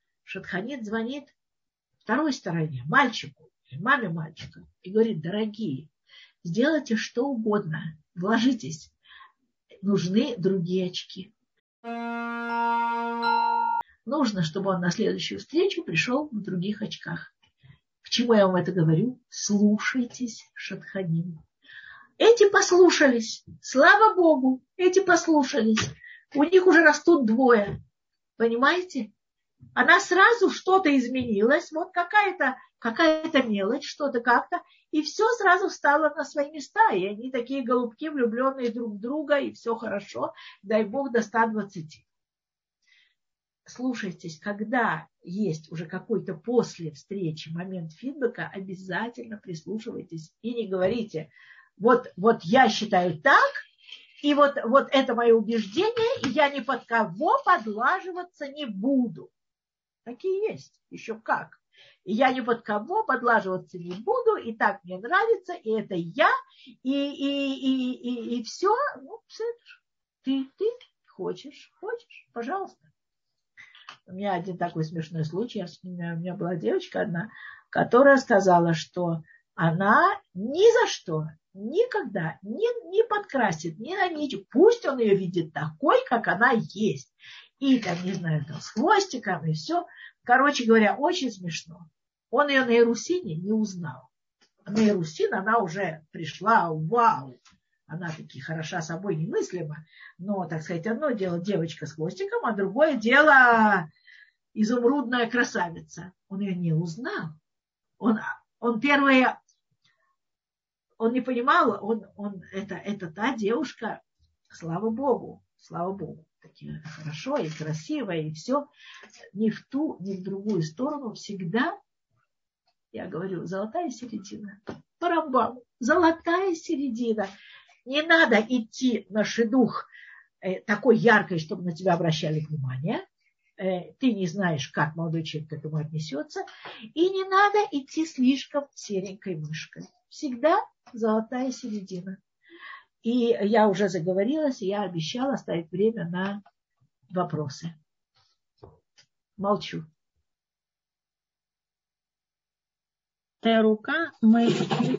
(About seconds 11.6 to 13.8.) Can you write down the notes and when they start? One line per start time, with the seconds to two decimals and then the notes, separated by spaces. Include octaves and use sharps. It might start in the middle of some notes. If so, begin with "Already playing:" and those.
11.85 A#3
12.49 A#5
13.23 A5 A#5 F6